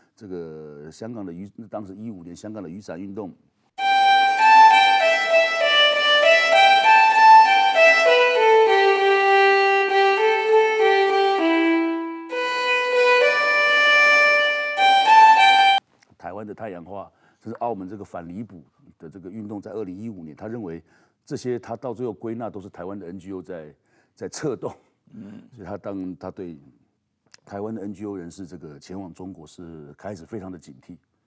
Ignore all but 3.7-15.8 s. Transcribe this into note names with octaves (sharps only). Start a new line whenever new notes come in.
G5
A5
G5
E5
E5
D5
D5
E5
G5
A5
A5
G5
E5
B4
A4
G4
G4
G4
A4
A4
G4
G4
E4
B4
B4
D5
G5
A5
G5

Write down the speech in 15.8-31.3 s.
台湾的太阳花，甚至澳门这个反离补的这个运动，在二零一五年，他认为 这些他到最后归纳都是台湾的 NGO 在 在策动，嗯，所以他当他对 台湾的 NGO 人士这个前往中国是开始非常的警惕。